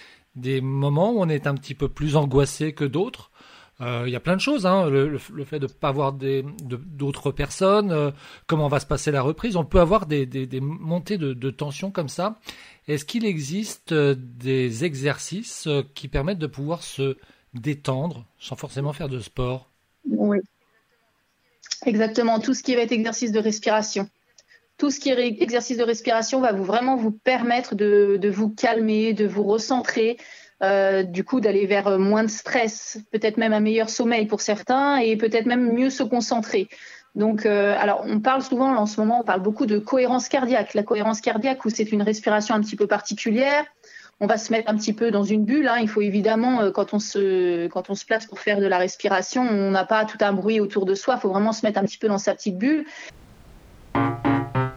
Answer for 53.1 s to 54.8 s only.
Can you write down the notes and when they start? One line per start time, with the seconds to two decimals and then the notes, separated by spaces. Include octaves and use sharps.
53.95 A#2 C#3
54.25 A#2 C#3
54.55 C3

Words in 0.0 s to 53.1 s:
des moments où on est un petit peu plus angoissé que d'autres. Euh, Il y a plein de choses, hein, le, fait de ne pas avoir d'autres personnes, euh, comment va se passer la reprise. On peut avoir des, montées de, tension comme ça. Est-ce qu'il existe euh, des exercices qui permettent de pouvoir se détendre sans forcément faire de sport? Oui. Exactement, tout ce qui va être exercice de respiration. Tout ce qui est exercice de respiration va vraiment vous permettre de vous calmer, de vous recentrer, euh, du coup d'aller vers moins de stress, peut-être même un meilleur sommeil pour certains et peut-être même mieux se concentrer. Donc, euh, alors on parle souvent en ce moment, on parle beaucoup de cohérence cardiaque. La cohérence cardiaque, où c'est une respiration un petit peu particulière, on va se mettre un petit peu dans une bulle. Hein. Il faut évidemment, euh, quand on se quand on se place pour faire de la respiration, on n'a pas tout un bruit autour de soi. Il faut vraiment se mettre un petit peu dans sa petite bulle.